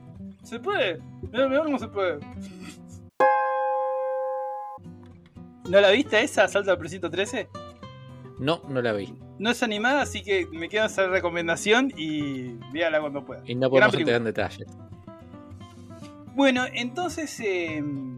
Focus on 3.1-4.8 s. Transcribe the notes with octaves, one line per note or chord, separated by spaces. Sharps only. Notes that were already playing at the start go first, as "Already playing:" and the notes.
C5 G#5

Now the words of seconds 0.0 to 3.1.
Se puede. Mirá, mirá cómo se puede.